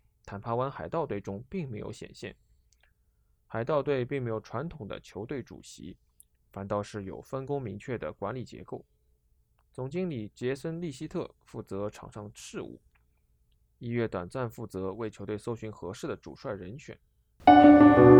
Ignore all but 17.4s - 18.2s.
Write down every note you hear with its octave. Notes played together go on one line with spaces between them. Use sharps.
D4 F#5
D4
D4
B2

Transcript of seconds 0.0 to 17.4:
坦帕湾海盗队中并没有显现。海盗队并没有传统的球队主席，反倒是有分工明确的管理结构。总经理杰森·利希特负责场上事务，一月短暂负责为球队搜寻合适的主帅人选。